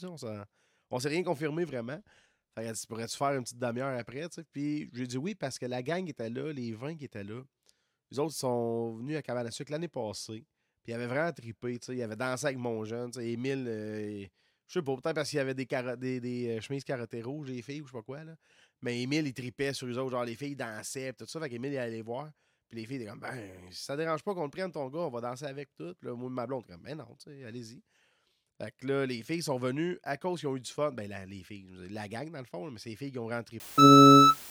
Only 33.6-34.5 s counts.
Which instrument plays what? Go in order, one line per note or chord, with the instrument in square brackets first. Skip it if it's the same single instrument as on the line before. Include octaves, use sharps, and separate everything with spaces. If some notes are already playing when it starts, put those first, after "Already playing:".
[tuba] C#3 [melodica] E6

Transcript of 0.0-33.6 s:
On s'est, on s'est rien confirmé vraiment. Fait qu'elle dit Pourrais-tu faire une petite demi-heure après, tu sais. Puis j'ai dit oui, parce que la gang était là, les 20 qui étaient là. Les autres sont venus à Cabane à Sucre l'année passée. Puis ils avaient vraiment trippé, tu sais. Ils avaient dansé avec mon jeune, tu sais. Émile, euh, je sais pas, peut-être parce qu'il y avait des, euh, chemises carottées rouges, les filles, ou je sais pas quoi, là. Mais Émile, il tripait sur eux autres. Genre, les filles dansaient, tout ça. Fait qu'Émile, il allait voir. Puis les filles étaient comme, ben, ça dérange pas qu'on le prenne ton gars, on va danser avec tout. Puis là, moi, ma blonde, comme, ben non, tu sais, allez-y. Fait que là, les filles sont venues à cause qu'ils ont eu du fun. Ben, les filles, la gang dans le fond, mais c'est les filles qui ont rentré.